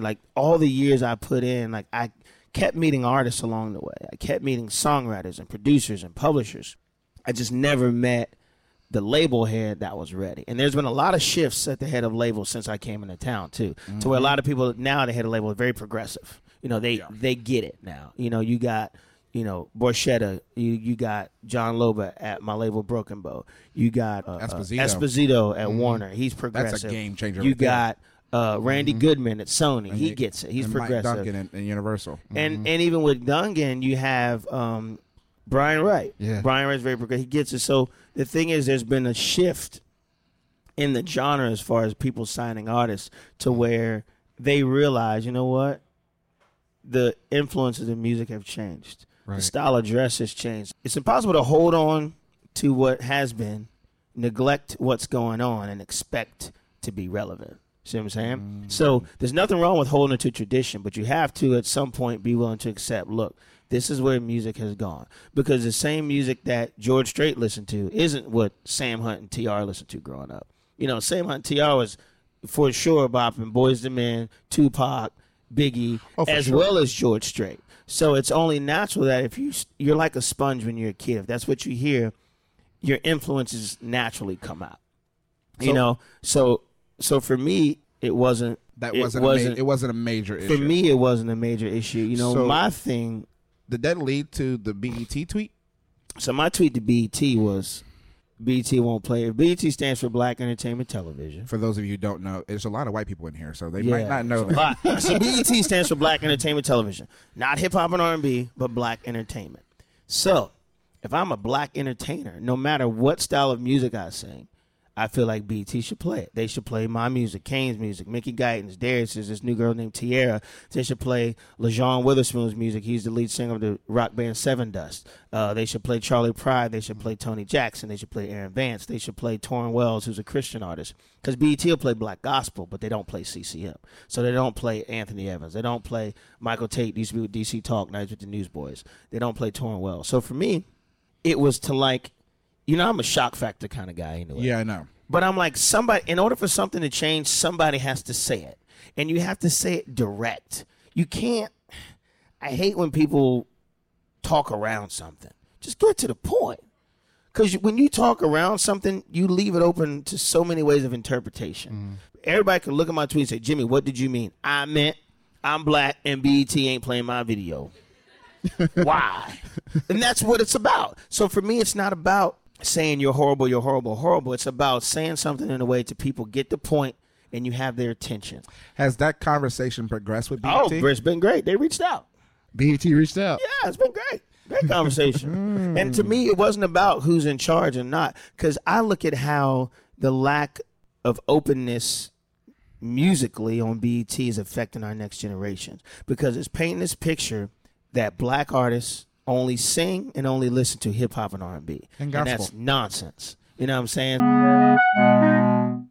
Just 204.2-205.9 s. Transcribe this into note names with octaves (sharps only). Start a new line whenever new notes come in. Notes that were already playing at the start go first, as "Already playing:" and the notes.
Already playing: C#3 G#3 B3
C#5
D#5
F#5
B2 G#3 B3 F#5
D#4